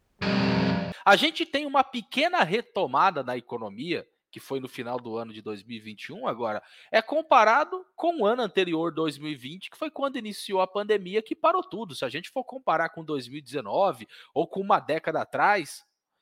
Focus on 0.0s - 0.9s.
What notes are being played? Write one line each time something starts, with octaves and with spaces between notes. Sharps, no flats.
B1 F2 G3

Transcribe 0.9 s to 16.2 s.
A gente tem uma pequena retomada na economia, que foi no final do ano de 2021 agora, é comparado com o ano anterior, 2020, que foi quando iniciou a pandemia, que parou tudo. Se a gente for comparar com 2019 ou com uma década atrás,